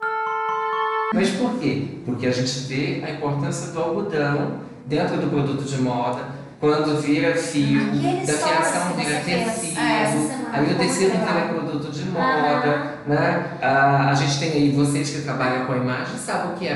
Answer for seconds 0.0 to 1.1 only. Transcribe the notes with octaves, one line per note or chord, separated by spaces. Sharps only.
A4 F6
C6
C6
C#6